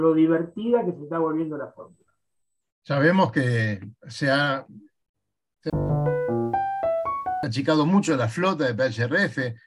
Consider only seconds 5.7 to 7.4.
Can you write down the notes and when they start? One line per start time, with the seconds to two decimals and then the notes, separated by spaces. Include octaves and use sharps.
5.73 G1
5.89 D3
6.06 B4
6.28 A#2
6.53 G5
6.83 E5
7.05 C#6
7.26 F#5